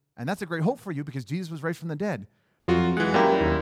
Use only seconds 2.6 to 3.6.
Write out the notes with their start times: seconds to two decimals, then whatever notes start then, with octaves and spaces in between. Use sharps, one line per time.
2.68 F2 F#3 F4 F#4
2.97 E3 G#3 F#5
3.14 F#2 G3 A#3 E4 G4
3.41 D#2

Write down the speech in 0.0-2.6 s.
And that's a great hope for you because Jesus was raised from the dead.